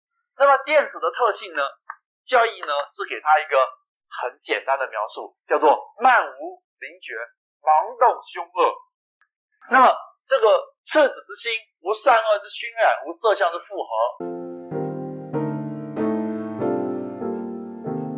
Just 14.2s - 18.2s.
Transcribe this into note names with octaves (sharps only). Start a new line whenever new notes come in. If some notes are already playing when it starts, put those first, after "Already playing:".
Already playing: F3 C4 F4 A4
D#3 G3 C4 F4 A#4
D3 A3 D#4 A#4
A2 A3 D#4 A4
C3 G3 D4 F4 A4
G3 A#3 F4 A4
C3 D#3 A#3 D#4 A4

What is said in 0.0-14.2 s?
那么电子的特性呢？教义呢是给它一个很简单的描述，叫做漫无灵觉，盲动凶恶。那么这个赤子之心，无善恶之熏染，无色相之复合，